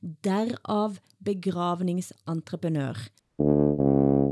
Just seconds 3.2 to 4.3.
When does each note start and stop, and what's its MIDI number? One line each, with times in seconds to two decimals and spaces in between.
3.39 3.72 38
3.78 4.28 37